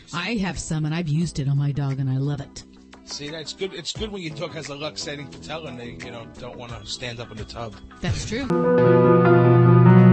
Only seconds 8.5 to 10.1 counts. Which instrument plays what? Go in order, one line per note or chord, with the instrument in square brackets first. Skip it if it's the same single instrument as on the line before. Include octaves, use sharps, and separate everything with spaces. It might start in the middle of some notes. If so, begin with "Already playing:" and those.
Already playing: [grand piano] F3 B3
B3
[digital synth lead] B2
[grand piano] F3
F3
F4
F3
F3
F#3